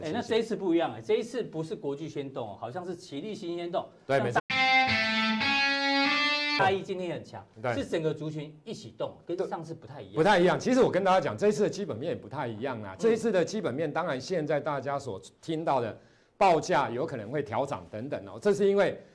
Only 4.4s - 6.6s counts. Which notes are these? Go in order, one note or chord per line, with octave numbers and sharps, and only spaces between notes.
C4
A3
C#4
D4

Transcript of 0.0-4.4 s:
哎，那这一次不一样哎，这一次不是国巨先动，好像是奇力新先动，对，没错。